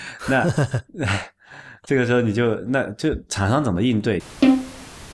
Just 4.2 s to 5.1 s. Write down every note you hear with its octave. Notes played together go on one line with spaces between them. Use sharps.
C4